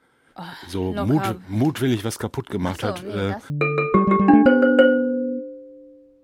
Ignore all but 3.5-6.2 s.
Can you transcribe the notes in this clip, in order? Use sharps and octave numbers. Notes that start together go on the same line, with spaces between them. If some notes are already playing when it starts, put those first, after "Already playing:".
Already playing: D3
A4
A4
G3 G4
G3
G4
G3
D4
A3
B3 C5
C5
C5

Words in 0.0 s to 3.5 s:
Oh, so mut, mutwillig was kaputt gemacht so, hat, nee, äh,